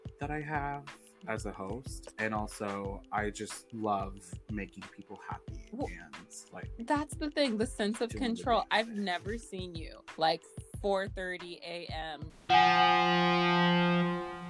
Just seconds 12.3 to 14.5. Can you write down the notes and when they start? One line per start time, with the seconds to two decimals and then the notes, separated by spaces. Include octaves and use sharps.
12.50 F3 F#5 G#5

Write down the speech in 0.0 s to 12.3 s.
that I have as a host and also I just love making people happy Well- and like That's the thing, the sense of control. I've never seen you like 4:30 a.m.